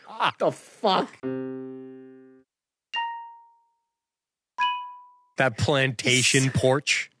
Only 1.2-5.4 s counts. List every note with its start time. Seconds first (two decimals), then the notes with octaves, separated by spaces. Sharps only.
1.23 C3
2.94 A#5 A#6 F7
4.58 B5 G#6 D#7 F#7